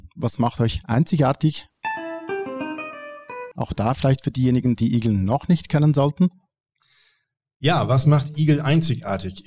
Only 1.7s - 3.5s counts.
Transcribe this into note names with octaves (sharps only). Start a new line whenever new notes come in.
A5
E4
G4
C4
D#4
D#5
D5
B4